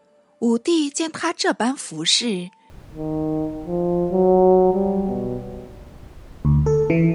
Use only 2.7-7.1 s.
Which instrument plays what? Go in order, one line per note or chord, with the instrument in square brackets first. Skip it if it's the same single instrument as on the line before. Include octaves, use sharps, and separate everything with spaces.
[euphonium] D#3
F3
F#3
G3
B2
[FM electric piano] D2
A4
E3